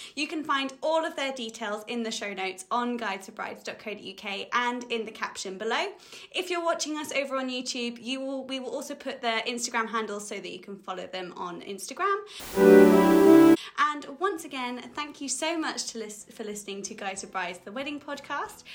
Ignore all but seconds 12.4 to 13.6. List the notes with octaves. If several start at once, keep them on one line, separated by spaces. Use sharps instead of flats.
F#3 A3 D4 G4 B4
E4 G4
D3 A3 E4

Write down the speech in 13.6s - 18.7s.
And once again, thank you so much to list, for listening to Guides for Brides the Wedding Podcast.